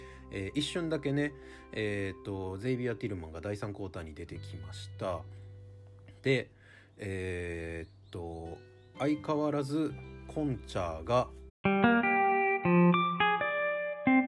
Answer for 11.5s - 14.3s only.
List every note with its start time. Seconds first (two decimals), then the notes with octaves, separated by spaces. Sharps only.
11.65 G3
11.84 A#3
12.03 G4
12.65 F3
12.94 D6
13.20 G#4
13.41 D5
14.07 C4